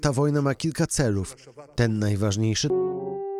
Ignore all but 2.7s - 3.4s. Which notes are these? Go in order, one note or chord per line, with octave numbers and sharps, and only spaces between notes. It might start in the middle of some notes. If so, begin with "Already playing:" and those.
Already playing: F2 C#3 F#3 F#4
G4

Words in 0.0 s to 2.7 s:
ta wojna ma kilka celów. Ten najważniejszy